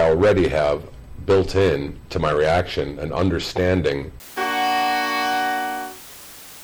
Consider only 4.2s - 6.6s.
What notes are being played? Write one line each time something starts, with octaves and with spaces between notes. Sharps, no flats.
A#3 D4 F#4